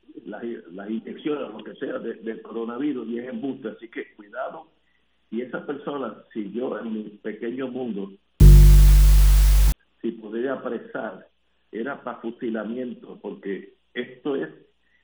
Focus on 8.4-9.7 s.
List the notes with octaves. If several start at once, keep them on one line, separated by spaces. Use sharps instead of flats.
G1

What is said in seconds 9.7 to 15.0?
si podría apresar, era para fusilamiento, porque esto es